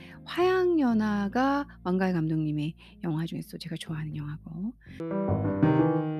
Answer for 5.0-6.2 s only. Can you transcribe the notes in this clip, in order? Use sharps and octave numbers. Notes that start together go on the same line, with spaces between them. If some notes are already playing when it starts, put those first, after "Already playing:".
Already playing: E3
G3
G#1
G2
C3 D#3
E3